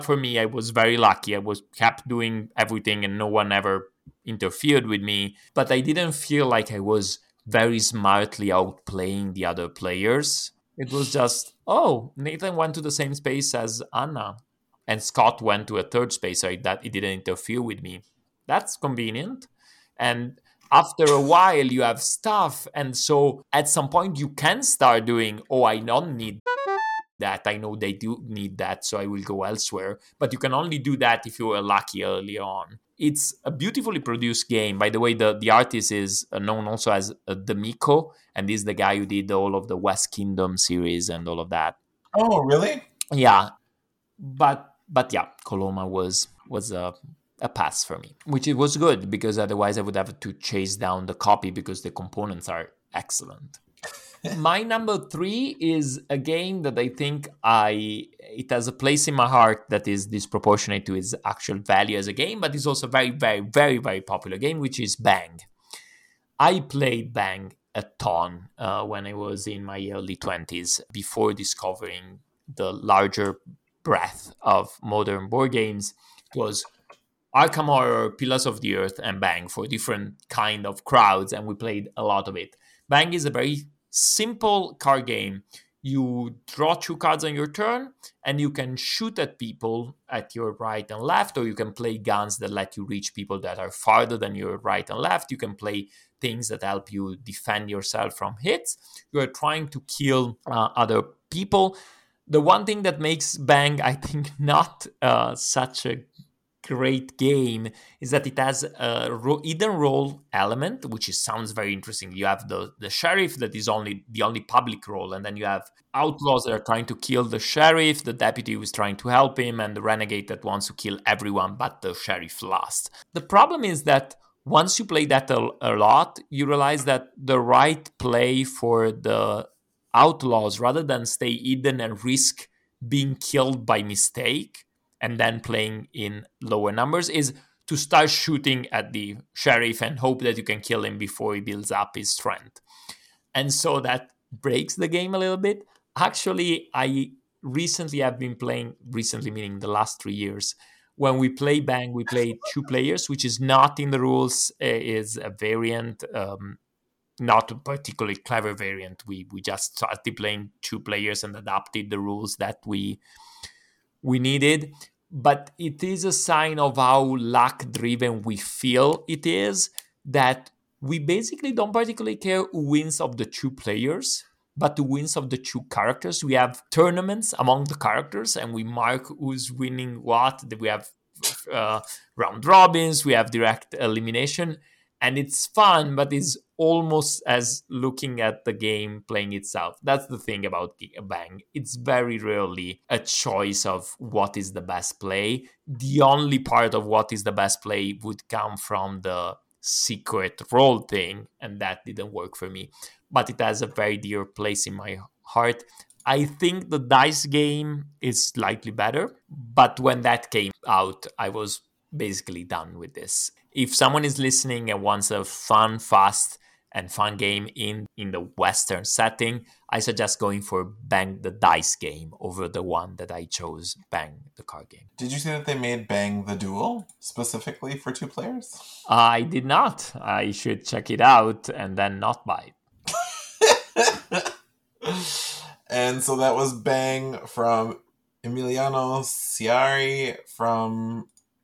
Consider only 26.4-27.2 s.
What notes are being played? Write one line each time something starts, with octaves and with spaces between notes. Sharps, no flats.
B4
C#5
G4
A5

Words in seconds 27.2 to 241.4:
that. I know they do need that so i will go elsewhere. But you can only do that if you were lucky early on. It's a beautifully produced game. By the way the, the artist is known also as uh, The Mico and is the guy who did all of the west kingdom series and all of that. Oh really? Yeah. But but yeah, Coloma was was a a pass for me, which it was good because otherwise I would have to chase down the copy because the components are excellent. my number three is a game that I think I it has a place in my heart that is disproportionate to its actual value as a game, but it's also very, very, very, very popular game, which is Bang. I played Bang a ton uh, when I was in my early twenties before discovering the larger breadth of modern board games. It was Arkham Horror, Pillars of the Earth, and Bang for different kind of crowds, and we played a lot of it. Bang is a very simple card game. You draw two cards on your turn, and you can shoot at people at your right and left, or you can play guns that let you reach people that are farther than your right and left. You can play things that help you defend yourself from hits. You are trying to kill uh, other people. The one thing that makes Bang, I think, not uh, such a great game is that it has a ro- hidden role element, which is, sounds very interesting. You have the the sheriff that is only the only public role, and then you have outlaws that are trying to kill the sheriff, the deputy who is trying to help him, and the renegade that wants to kill everyone but the sheriff last. The problem is that once you play that a, a lot, you realize that the right play for the outlaws, rather than stay hidden and risk being killed by mistake, and then playing in lower numbers is to start shooting at the sheriff and hope that you can kill him before he builds up his strength. And so that breaks the game a little bit. Actually, I recently have been playing, recently meaning the last three years, when we play Bang, we play two players, which is not in the rules, eh, is a variant, um, not a particularly clever variant. We we just started playing two players and adapted the rules that we we needed, but it is a sign of how luck driven we feel it is that we basically don't particularly care who wins of the two players but the wins of the two characters. We have tournaments among the characters and we mark who's winning what. We have uh, round robins we have direct elimination and it's fun but it's almost as looking at the game playing itself. That's the thing about Bang. It's very rarely a choice of what is the best play. The only part of what is the best play would come from the secret role thing, and that didn't work for me. But it has a very dear place in my heart. I think the dice game is slightly better, but when that came out, I was basically done with this. If someone is listening and wants a fun, fast, and fun game in in the western setting i suggest going for bang the dice game over the one that i chose bang the card game. Did you see that they made bang the duel specifically for two players? I did not. I should check it out and then not buy it. And so that was bang from emiliano sciarra from